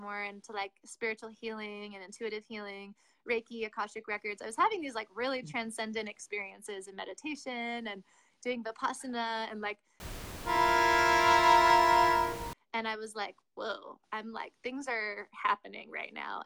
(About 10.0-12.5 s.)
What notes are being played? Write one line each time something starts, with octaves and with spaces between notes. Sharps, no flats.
E4 F4 A#4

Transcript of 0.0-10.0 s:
more into like spiritual healing and intuitive healing, Reiki, Akashic records. I was having these like really transcendent experiences in meditation and doing vipassana and like